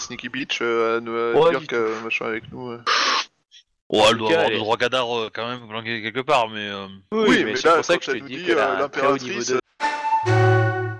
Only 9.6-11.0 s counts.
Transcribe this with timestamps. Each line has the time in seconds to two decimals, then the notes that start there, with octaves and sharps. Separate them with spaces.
9.81 A5
10.26 A2 F#4